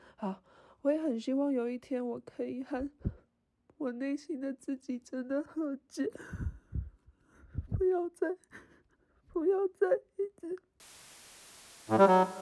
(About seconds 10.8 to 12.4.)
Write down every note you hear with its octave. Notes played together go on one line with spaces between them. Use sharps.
A2
G3
F#3